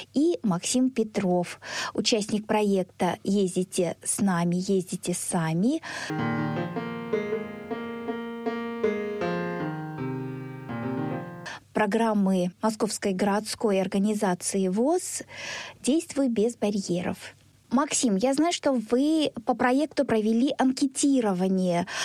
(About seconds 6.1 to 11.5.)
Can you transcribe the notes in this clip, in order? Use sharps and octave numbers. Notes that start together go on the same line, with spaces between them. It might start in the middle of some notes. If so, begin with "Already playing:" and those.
Already playing: D#3 G#3
A#2
D#3
F3
A#3
G#3
G#3
A#3
A#3
A#3
G#3
F3
D#3
C3
A#2
C3
D#3
F3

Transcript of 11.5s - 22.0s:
программы Московской городской организации ВОЗ «Действуй без барьеров». Максим, я знаю, что вы по проекту провели анкетирование